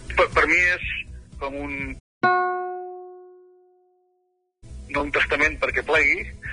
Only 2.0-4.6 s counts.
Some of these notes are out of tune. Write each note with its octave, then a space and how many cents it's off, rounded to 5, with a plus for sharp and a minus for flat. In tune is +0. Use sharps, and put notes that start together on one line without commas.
F#4 -30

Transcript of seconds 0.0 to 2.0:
Per, per mi és com un,